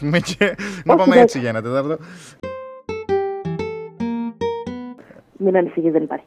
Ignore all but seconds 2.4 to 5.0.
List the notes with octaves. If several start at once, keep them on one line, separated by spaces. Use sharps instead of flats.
C5
A4
G4
E3
A4
A#3
A#4
B3